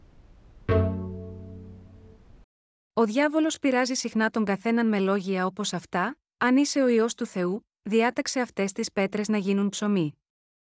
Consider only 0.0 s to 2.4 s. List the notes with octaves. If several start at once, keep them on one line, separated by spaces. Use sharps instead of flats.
F#2 A3